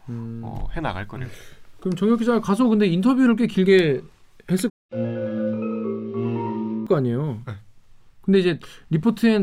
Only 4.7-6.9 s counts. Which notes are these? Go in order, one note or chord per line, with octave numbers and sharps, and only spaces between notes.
A#2 C5
D5
C5
A2 D5
C5
A2 A4
A#4
A4
G4
A#2 G4
F4
E4
A2 F4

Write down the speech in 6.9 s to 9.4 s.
거 아니에요. 네. 근데 이제 리포트엔